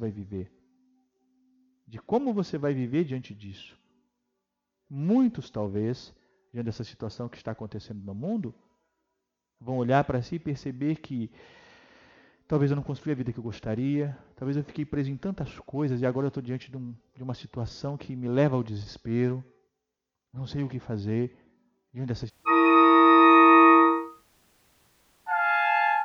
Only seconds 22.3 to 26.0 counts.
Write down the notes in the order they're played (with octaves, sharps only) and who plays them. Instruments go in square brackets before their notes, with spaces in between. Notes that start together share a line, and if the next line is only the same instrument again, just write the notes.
[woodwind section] E4 A#4 A5 A#5 C#6 D#6
[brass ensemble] F5 G#5 A5